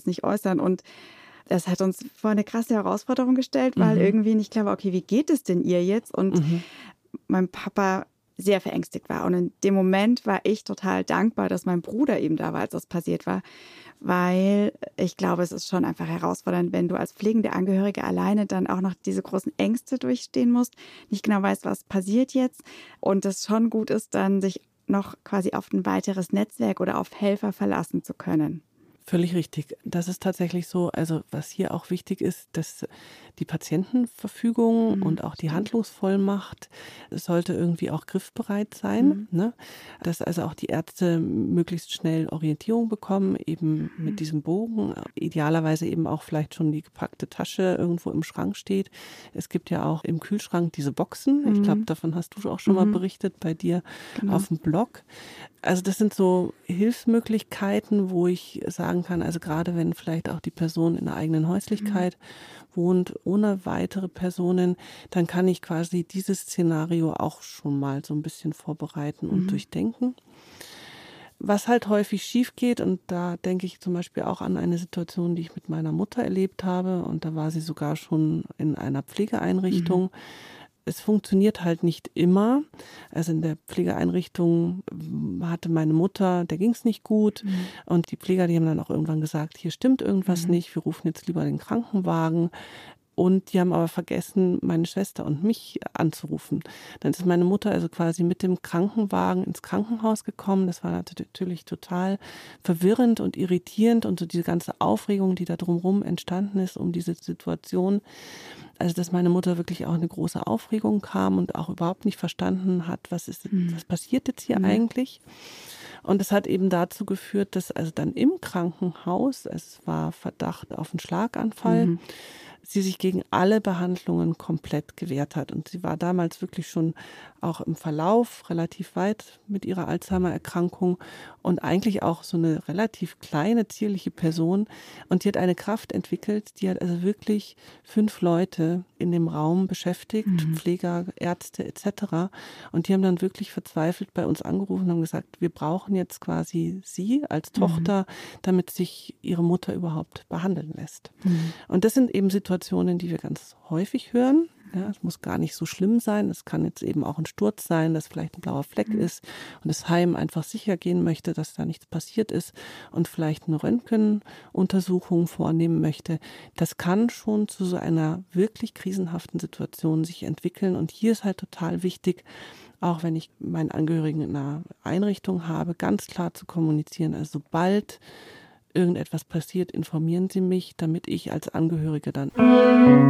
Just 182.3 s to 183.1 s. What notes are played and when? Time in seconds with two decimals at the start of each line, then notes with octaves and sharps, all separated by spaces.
182.39 A3 B3
182.86 C#3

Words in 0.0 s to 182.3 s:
es nicht äußern. Und das hat uns vor eine krasse Herausforderung gestellt, weil mhm. irgendwie nicht klar war, okay, wie geht es denn ihr jetzt? Und mhm. mein Papa sehr verängstigt war. Und in dem Moment war ich total dankbar, dass mein Bruder eben da war, als das passiert war, weil ich glaube, es ist schon einfach herausfordernd, wenn du als pflegende Angehörige alleine dann auch noch diese großen Ängste durchstehen musst, nicht genau weißt, was passiert jetzt und es schon gut ist, dann sich noch quasi auf ein weiteres Netzwerk oder auf Helfer verlassen zu können. Völlig richtig. Das ist tatsächlich so. Also was hier auch wichtig ist, dass die Patientenverfügung mhm. und auch die Handlungsvollmacht sollte irgendwie auch griffbereit sein. Mhm. Ne? Dass also auch die Ärzte möglichst schnell Orientierung bekommen, eben mhm. mit diesem Bogen. Idealerweise eben auch vielleicht schon die gepackte Tasche irgendwo im Schrank steht. Es gibt ja auch im Kühlschrank diese Boxen. Ich glaube, mhm. davon hast du auch schon mal mhm. berichtet bei dir genau. auf dem Blog. Also das sind so Hilfsmöglichkeiten, wo ich sagen kann, also gerade wenn vielleicht auch die Person in der eigenen Häuslichkeit mhm. wohnt, ohne weitere Personen, dann kann ich quasi dieses Szenario auch schon mal so ein bisschen vorbereiten und mhm. durchdenken. Was halt häufig schief geht, und da denke ich zum Beispiel auch an eine Situation, die ich mit meiner Mutter erlebt habe, und da war sie sogar schon in einer Pflegeeinrichtung. Mhm es funktioniert halt nicht immer. Also in der Pflegeeinrichtung hatte meine Mutter, der ging es nicht gut. Mhm. Und die Pfleger, die haben dann auch irgendwann gesagt, hier stimmt irgendwas mhm. nicht, wir rufen jetzt lieber den Krankenwagen. Und die haben aber vergessen, meine Schwester und mich anzurufen. Dann ist meine Mutter also quasi mit dem Krankenwagen ins Krankenhaus gekommen. Das war natürlich total verwirrend und irritierend und so diese ganze Aufregung, die da drumherum entstanden ist um diese Situation. Also, dass meine Mutter wirklich auch eine große Aufregung kam und auch überhaupt nicht verstanden hat, was ist, mhm. was passiert jetzt hier mhm. eigentlich? Und es hat eben dazu geführt, dass also dann im Krankenhaus, es war Verdacht auf einen Schlaganfall, mhm sie sich gegen alle Behandlungen komplett gewehrt hat. Und sie war damals wirklich schon auch im Verlauf relativ weit mit ihrer Alzheimer-Erkrankung und eigentlich auch so eine relativ kleine, zierliche Person. Und die hat eine Kraft entwickelt, die hat also wirklich fünf Leute in dem Raum beschäftigt, mhm. Pfleger, Ärzte etc. Und die haben dann wirklich verzweifelt bei uns angerufen und haben gesagt, wir brauchen jetzt quasi sie als Tochter, mhm. damit sich ihre Mutter überhaupt behandeln lässt. Mhm. Und das sind eben Situationen, Situationen, die wir ganz häufig hören. Ja, es muss gar nicht so schlimm sein. Es kann jetzt eben auch ein Sturz sein, dass vielleicht ein blauer Fleck mhm. ist und das Heim einfach sicher gehen möchte, dass da nichts passiert ist und vielleicht eine Röntgenuntersuchung vornehmen möchte. Das kann schon zu so einer wirklich krisenhaften Situation sich entwickeln. Und hier ist halt total wichtig, auch wenn ich meinen Angehörigen in einer Einrichtung habe, ganz klar zu kommunizieren. Also sobald irgendetwas passiert, informieren Sie mich, damit ich als Angehörige dann